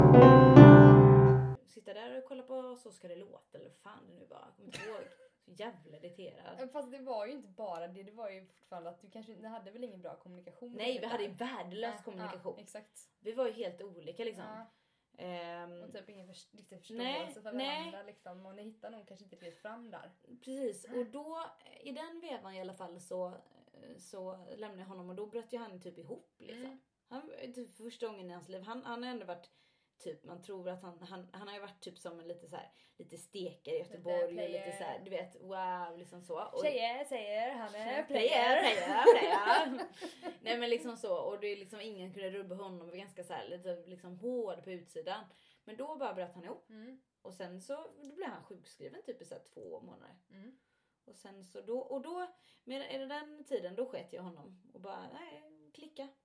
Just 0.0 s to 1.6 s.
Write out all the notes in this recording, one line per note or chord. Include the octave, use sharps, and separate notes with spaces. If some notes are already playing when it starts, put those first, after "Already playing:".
Already playing: D2 C3 F#3
B3
C4
D2 C3 G3 D4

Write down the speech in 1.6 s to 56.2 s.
Sitta där och kolla på Så ska det låta eller fan det nu var. Jag kommer inte ihåg. Så jävla irriterad. Fast det var ju inte bara det, det var ju fortfarande att du kanske, ni hade väl ingen bra kommunikation? Nej, vi hade ju värdelös Ja, kommunikation. Ja, exakt. Vi var ju helt olika liksom. Ja, Ehm, och typ ingen för, riktig Nej, förståelse för nej. varandra liksom. Och ni hittar nog kanske inte riktigt fram där. Precis, och då i den vevan i alla fall så, så lämnade jag honom och då bröt ju han typ ihop liksom. Mm. Han, typ för första gången i hans liv, han, han har ändå varit typ, man tror att han, han, han har ju varit typ som en lite så här, lite stekare i Göteborg och lite så här, du vet, wow liksom så. Och, Tjejer säger han är player, player. player, player. Nej men liksom så och det är liksom ingen kunde rubba honom, var ganska så här, lite liksom hård på utsidan. Men då bara bröt han ihop Mm. och sen så då blev han sjukskriven typ i så två månader. Mm. Och sen så då, och då, med den tiden då sket jag honom och bara, nej, klicka.